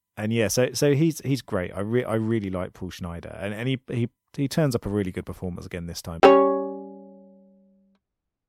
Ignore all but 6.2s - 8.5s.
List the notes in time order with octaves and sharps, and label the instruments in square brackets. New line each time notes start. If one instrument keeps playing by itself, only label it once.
[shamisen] G3 C#4 C#5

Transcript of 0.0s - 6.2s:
and yeah, so so he's he's great. I re- I really like Paul Schneider, and and he he he turns up a really good performance again this time.